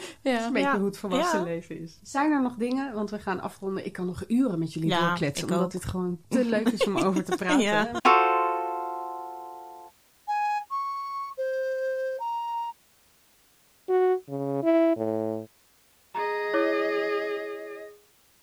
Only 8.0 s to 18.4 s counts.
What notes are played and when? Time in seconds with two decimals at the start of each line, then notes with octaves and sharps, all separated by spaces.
8.05 F4 F#4 A4 C5
10.28 G#5
10.71 C#6
11.37 C5
12.20 A#5
13.89 F#4
14.29 C#3
14.63 E4
14.97 A2
16.15 G#4 D#5 A#5
16.53 E4 C#5 D6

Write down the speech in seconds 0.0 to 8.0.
Dat is ja. een beetje hoe het volwassen leven is. Zijn er nog dingen, want we gaan afronden. Ik kan nog uren met jullie doorkletsen, omdat ook. dit gewoon te leuk is om over te praten.